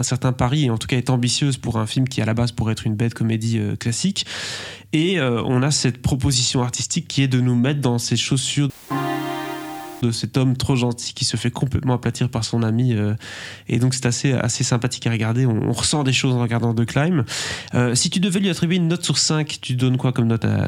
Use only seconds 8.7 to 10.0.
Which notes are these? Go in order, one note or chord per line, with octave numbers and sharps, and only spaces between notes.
C#3 D#4 F4 G4 C6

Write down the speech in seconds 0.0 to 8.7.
certain pari et en tout cas est ambitieuse pour un film qui à la base pourrait être une bête comédie euh, classique. Et euh, on a cette proposition artistique qui est de nous mettre dans ces chaussures